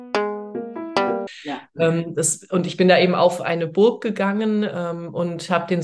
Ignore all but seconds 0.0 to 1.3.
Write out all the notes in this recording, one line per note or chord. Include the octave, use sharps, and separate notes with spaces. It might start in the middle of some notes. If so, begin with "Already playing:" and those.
Already playing: B3
G#3
A#3
E4
G3 B3
A#3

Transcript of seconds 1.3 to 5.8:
ja. ähm, das und ich bin da eben auf eine Burg gegangen ähm, und habe den